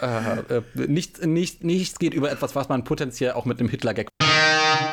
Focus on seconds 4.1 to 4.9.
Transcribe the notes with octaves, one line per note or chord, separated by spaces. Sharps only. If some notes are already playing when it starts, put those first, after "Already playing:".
D#3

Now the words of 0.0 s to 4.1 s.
Äh, äh, nichts, nicht, nichts geht über etwas, was man potenziell auch mit einem Hitler-Gag